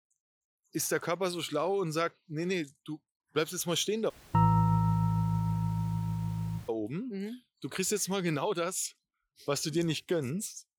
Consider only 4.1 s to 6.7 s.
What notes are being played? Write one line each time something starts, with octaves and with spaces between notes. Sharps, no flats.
A#1 A2 E3 A#5 E6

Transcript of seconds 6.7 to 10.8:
oben. Mhm. Du kriegst jetzt mal genau das, was du dir nicht gönnst.